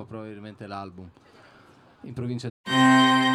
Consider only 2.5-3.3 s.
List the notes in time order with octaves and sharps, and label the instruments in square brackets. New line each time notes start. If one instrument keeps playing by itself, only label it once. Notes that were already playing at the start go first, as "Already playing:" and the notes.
[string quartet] C3 C6 G6 A#6